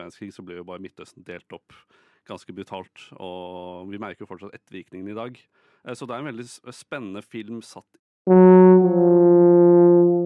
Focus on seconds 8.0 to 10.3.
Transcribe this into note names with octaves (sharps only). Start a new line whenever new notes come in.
F#3
F3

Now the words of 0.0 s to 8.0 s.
verdenskrig så ble jo bare Midtøsten delt opp ganske brutalt. Og vi merker jo fortsatt ettervirkningene i dag. Eh, Så det er en veldig spennende film satt